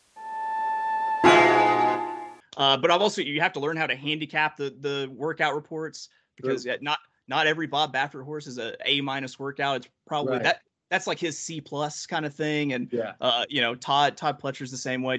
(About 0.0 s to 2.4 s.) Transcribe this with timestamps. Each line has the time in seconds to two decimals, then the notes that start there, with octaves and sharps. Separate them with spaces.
0.22 A5
1.24 G#2 B2 G#3 E4 F4 G#5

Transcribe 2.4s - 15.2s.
uh, but I've also you have to learn how to handicap the the workout reports because True. not not every Bob Baffert horse is a A minus workout. It's probably Right. that that's like his C plus kind of thing. And yeah. uh, you know, Todd Todd Pletcher's the same way.